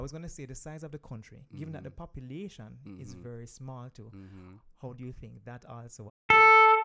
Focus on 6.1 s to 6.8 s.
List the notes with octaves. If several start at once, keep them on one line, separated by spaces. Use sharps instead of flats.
A4